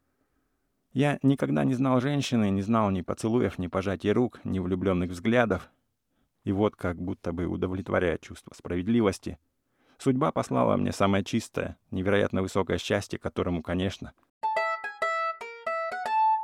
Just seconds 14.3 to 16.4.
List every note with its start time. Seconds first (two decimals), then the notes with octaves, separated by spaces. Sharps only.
14.43 A5
14.57 E5
14.84 G#5
15.02 E5
15.41 A#4
15.67 E5
15.92 F#5
16.06 A5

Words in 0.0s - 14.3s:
Я никогда не знал женщины, не знал ни поцелуев, ни пожатий рук, ни влюбленных взглядов. И вот как будто бы удовлетворяя чувство справедливости, судьба послала мне самое чистое, невероятно высокое счастье, которому, конечно,—